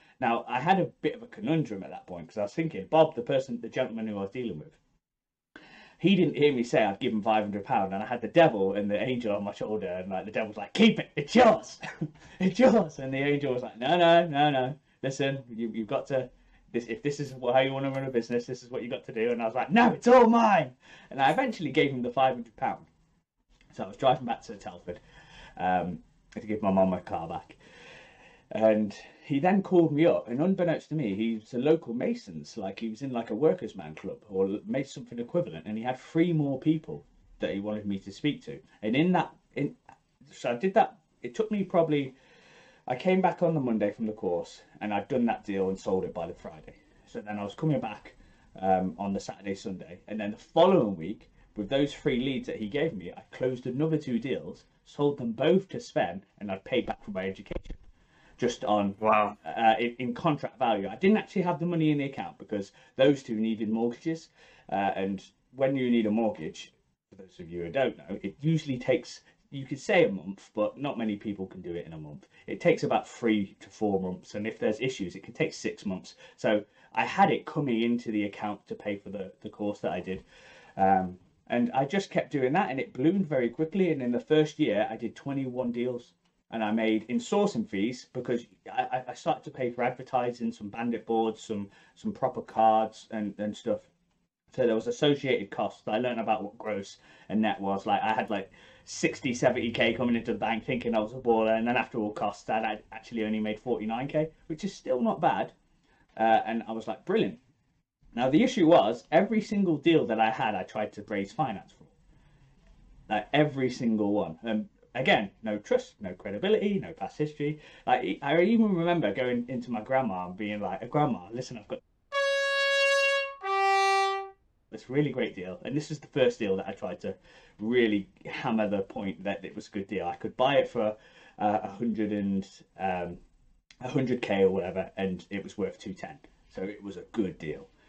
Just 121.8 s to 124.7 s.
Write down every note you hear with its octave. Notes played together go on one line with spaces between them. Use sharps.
C#5
G4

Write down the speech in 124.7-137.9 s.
this really great deal, and this is the first deal that I tried to really hammer the point that it was a good deal. I could buy it for uh, a uh, hundred and um, hundred k or whatever, and it was worth two ten. So it was a good deal.